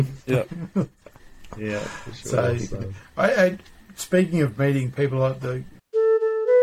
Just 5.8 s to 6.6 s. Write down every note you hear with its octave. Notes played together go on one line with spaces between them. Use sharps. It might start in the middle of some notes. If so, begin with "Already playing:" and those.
A4
A4
B4